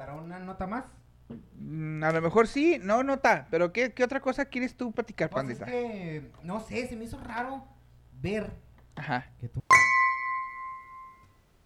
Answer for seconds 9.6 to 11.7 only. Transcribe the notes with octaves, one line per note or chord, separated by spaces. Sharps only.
C6 B6 C#7